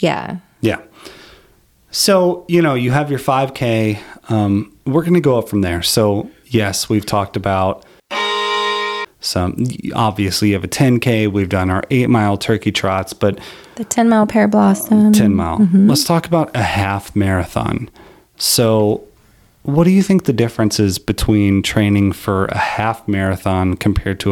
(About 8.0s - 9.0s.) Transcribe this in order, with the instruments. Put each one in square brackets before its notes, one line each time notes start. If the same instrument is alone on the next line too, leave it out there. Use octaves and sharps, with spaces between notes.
[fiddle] G#3 A#4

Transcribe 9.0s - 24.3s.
some, obviously, you have a 10K. We've done our eight mile turkey trots, but The 10 mile pear blossom. 10 mile. Let's talk about a half marathon. So, what do you think the difference is between training for a half marathon compared to